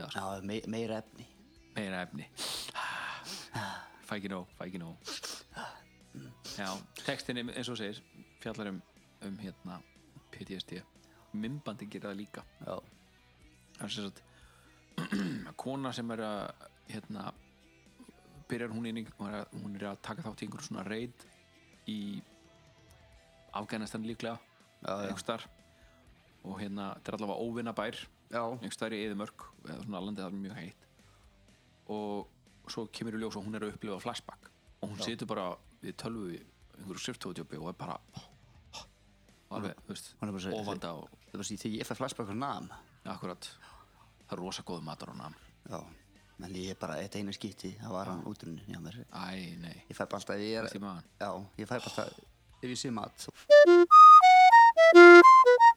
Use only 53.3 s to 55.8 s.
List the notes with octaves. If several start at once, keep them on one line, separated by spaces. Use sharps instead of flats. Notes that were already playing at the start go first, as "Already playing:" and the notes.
D5
F4
D#6
F#5
A#5
E5
F4
C6
B4
A#5